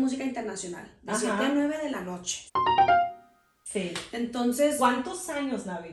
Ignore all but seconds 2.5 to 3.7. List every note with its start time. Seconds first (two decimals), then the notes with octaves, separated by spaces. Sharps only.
2.55 C6
2.66 A#5
2.78 G5
2.88 F5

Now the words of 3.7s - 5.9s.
Sí. Entonces, ¿Cuántos años, Navi?